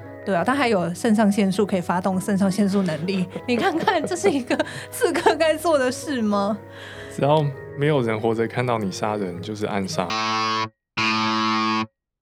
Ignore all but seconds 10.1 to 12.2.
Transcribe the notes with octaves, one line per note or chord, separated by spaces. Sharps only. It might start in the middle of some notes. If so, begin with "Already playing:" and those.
Already playing: A2
A2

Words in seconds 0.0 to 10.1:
对啊，他还有肾上腺素可以发动肾上腺素能力， 你看看这是一个刺客该做的事吗？只要没有人活着看到你杀人，就是暗杀。